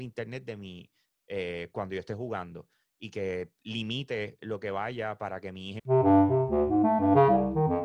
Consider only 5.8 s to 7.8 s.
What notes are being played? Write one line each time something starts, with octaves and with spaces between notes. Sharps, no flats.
C3
G2
C3
D2
G#2
A3
G2
C#3
C2
D#3
F2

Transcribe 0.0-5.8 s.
el internet de mi, eh, cuando yo esté jugando y que limite lo que vaya para que mi hija